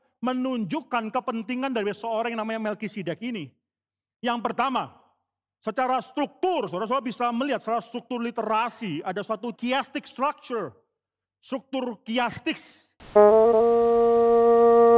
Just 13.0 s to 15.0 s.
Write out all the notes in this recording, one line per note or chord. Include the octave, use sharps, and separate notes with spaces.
G#3
A3
A#3
A3
A#3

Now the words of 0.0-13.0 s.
menunjukkan kepentingan dari seorang yang namanya Melkisedek ini. Yang pertama, secara struktur, saudara-saudara bisa melihat secara struktur literasi, ada suatu chiastic structure, struktur chiastic